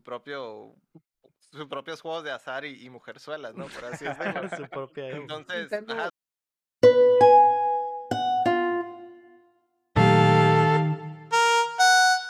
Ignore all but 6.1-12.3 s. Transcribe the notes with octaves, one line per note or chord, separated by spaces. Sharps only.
B4
G#5
F#5
F4
A#2 D#3 F#3 A3 G4 A4 F5
A#4
F#5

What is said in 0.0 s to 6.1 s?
propio, sus propios juegos de azar y, y mujerzuelas, ¿no? Por así decirlo. Su propia. Entonces, Nintendo ajá,